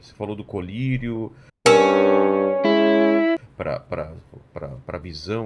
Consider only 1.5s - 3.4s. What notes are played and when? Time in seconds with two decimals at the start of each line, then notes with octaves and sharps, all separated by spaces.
1.66 G2 C#4 A#4
2.65 G#3 E4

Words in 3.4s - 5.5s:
para para visão.